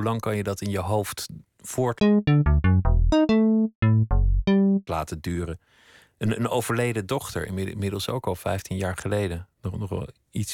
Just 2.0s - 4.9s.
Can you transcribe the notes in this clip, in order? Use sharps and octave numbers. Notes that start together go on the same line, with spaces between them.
G#3
D3
D2
F#2
E1
D#4
A3
A2
F#1
G3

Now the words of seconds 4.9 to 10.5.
laten duren? Een, een overleden dochter, inmiddels ook al 15 jaar geleden. Nog, nog wel iets